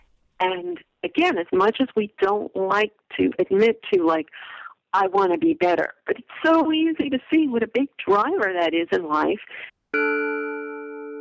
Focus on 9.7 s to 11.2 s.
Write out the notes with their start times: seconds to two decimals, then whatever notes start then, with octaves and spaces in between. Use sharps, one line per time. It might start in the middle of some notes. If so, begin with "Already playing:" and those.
9.94 D4 A4 F6 F#6 D7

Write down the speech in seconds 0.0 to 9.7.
And again, as much as we don't like to admit to, like, I want to be better, but it's so easy to see what a big driver that is in life